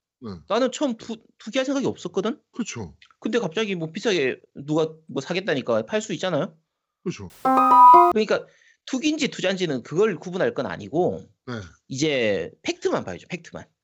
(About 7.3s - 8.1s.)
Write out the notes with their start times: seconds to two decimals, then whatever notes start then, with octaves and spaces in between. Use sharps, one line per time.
7.45 C4
7.57 D#6
7.71 B5
7.94 F4